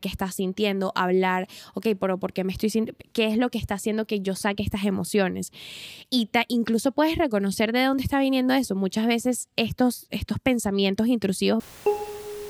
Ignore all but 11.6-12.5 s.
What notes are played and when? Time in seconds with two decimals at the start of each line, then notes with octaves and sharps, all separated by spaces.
11.86 G#4